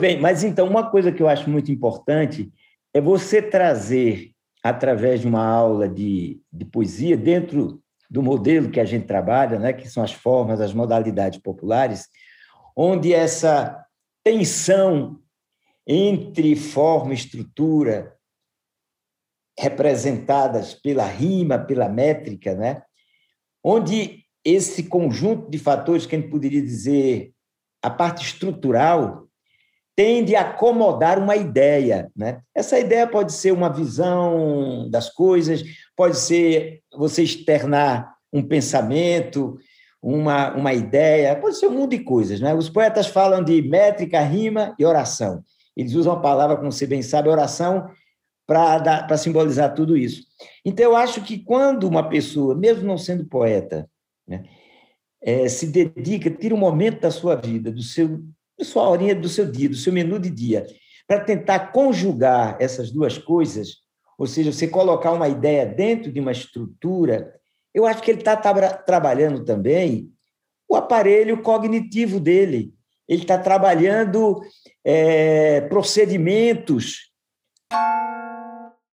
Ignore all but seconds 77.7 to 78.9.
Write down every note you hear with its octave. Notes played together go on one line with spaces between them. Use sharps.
A#3 B3 A5 C#6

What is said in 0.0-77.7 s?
bem, mas então, uma coisa que eu acho muito importante é você trazer, através de uma aula de, de poesia, dentro do modelo que a gente trabalha, né, que são as formas, as modalidades populares, onde essa tensão entre forma e estrutura representadas pela rima, pela métrica, né? onde esse conjunto de fatores que a gente poderia dizer a parte estrutural tende a acomodar uma ideia, né? Essa ideia pode ser uma visão das coisas, pode ser você externar um pensamento, uma, uma ideia, pode ser um mundo de coisas. Né? Os poetas falam de métrica, rima e oração. Eles usam a palavra, como você bem sabe, oração, para simbolizar tudo isso. Então, eu acho que quando uma pessoa, mesmo não sendo poeta, né, é, se dedica, tira um momento da sua vida, do seu, da sua horinha do seu dia, do seu menu de dia, para tentar conjugar essas duas coisas, ou seja, você colocar uma ideia dentro de uma estrutura, eu acho que ele está tra trabalhando também o aparelho cognitivo dele. Ele está trabalhando é, procedimentos